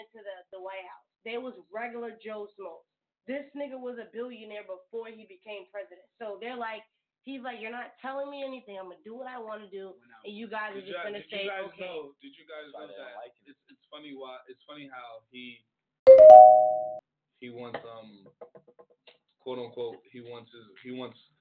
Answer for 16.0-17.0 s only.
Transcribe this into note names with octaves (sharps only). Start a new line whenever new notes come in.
C5
D#5
F#5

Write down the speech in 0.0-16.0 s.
into the the White House. There was regular Joe Smokes. This nigga was a billionaire before he became president. So they're like. He's like, you're not telling me anything. I'm gonna do what I want to do, and you guys are Did just you, gonna did say, you guys okay. know? Did you guys know that? like him. It's it's funny why it's funny how he